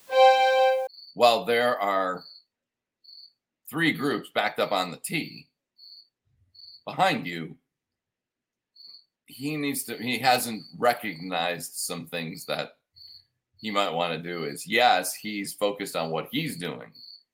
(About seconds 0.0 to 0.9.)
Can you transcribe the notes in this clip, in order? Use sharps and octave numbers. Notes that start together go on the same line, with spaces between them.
C5 G5